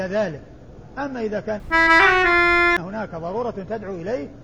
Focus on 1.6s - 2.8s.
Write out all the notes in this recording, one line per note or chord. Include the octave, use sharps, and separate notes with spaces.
E4
E4
G4
F#4
F4